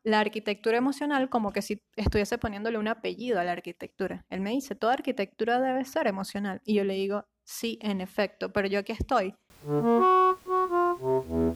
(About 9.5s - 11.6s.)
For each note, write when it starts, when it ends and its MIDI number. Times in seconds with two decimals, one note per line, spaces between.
9.64 9.79 50
9.80 9.98 58
9.99 10.30 66
10.48 10.64 66
10.70 10.91 65
10.99 11.17 48
11.25 11.48 40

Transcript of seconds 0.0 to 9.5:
la arquitectura emocional como que si estuviese poniéndole un apellido a la arquitectura. Él me dice, toda arquitectura debe ser emocional. Y yo le digo, sí, en efecto, pero yo aquí estoy